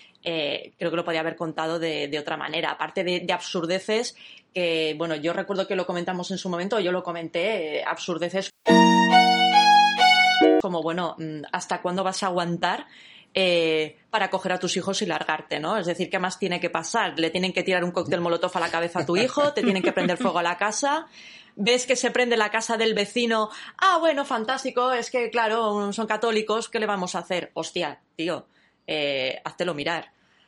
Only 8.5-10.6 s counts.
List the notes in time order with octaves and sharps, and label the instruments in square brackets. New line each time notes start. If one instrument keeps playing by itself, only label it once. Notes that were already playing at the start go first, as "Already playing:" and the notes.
[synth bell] F#3 A#3 E4 A#4 E5 [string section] A#5
[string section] F#5
G#5
F#5
[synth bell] D#4 F#4 A#4 C#5 E5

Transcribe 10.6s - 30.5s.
como, bueno, mm, ¿hasta cuándo vas a aguantar? eh, para coger a tus hijos y largarte, ¿no? Es decir, ¿qué más tiene que pasar? Le tienen que tirar un cóctel molotov a la cabeza a tu hijo, te tienen que prender fuego a la casa, ves que se prende la casa del vecino, ah, bueno, fantástico, es que, claro, son católicos, ¿qué le vamos a hacer? Hostia, tío, eh, háztelo mirar.